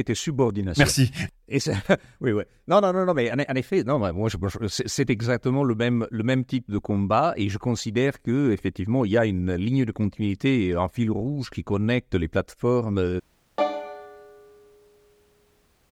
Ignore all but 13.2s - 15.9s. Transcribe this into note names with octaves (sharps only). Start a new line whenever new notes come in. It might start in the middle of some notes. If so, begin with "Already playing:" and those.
D4 G#4 D5 F#5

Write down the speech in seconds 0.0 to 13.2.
était subordination. Merci. Et oui, oui. Non, non, non, non, mais en, effet, non, moi, c'est exactement le même, le même type de combat, et je considère que effectivement, il y a une ligne de continuité, un fil rouge qui connecte les plateformes